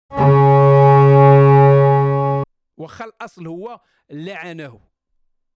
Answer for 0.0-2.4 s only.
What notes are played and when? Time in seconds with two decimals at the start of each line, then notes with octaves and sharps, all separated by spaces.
0.14 C#3 C#4